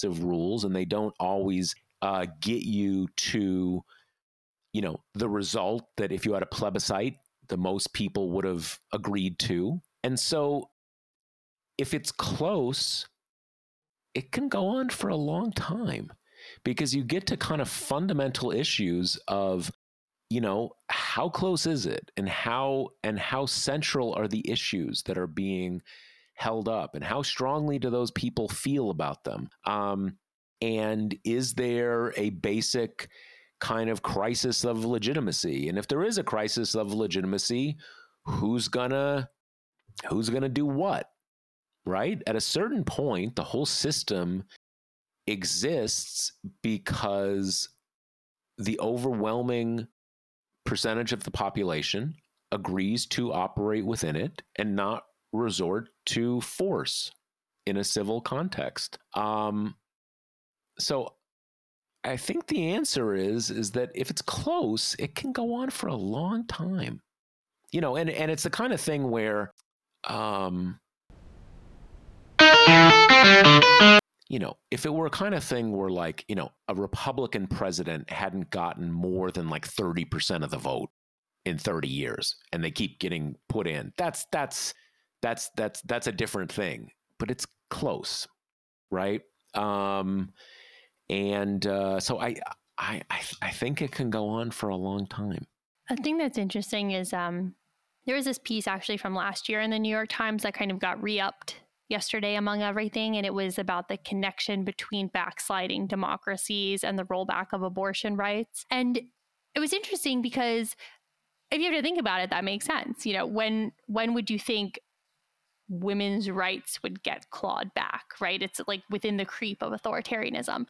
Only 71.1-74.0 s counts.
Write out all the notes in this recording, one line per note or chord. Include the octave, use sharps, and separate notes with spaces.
D#4
A#4
E3
A4
C4
G3
D3
B4
G#3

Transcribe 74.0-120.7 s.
you know, if it were a kind of thing where like, you know, a Republican president hadn't gotten more than like 30% of the vote in 30 years and they keep getting put in, that's that's that's that's that's a different thing. But it's close, right? Um and uh so I I I, think it can go on for a long time. A thing that's interesting is um there was this piece actually from last year in the New York Times that kind of got re-upped yesterday, among everything. And it was about the connection between backsliding democracies and the rollback of abortion rights. And it was interesting because if you have to think about it, that makes sense. You know, when when would you think women's rights would get clawed back, right? It's like within the creep of authoritarianism.